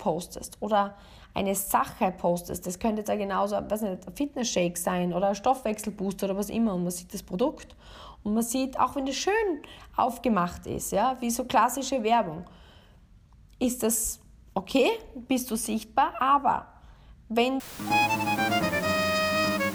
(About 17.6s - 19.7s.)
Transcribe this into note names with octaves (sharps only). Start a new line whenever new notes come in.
G#2
G5
A2 G#5
A2
A5
G#2
A5
G#2 G#5
A2 G5
G#2 F5
F2 D#5
F#2 D5
G2 D#5
G#2
G2
C#5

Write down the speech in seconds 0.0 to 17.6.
postest oder eine Sache postest, das könnte jetzt auch genauso weiß nicht, ein Fitness-Shake sein oder ein Stoffwechselbooster oder was immer und man sieht das Produkt und man sieht, auch wenn das schön aufgemacht ist, ja, wie so klassische Werbung, ist das okay, bist du sichtbar, aber wenn